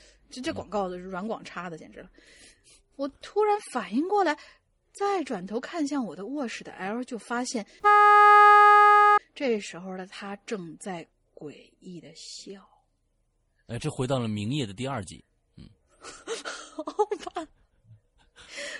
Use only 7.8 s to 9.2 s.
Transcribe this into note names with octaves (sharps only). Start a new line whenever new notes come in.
G#4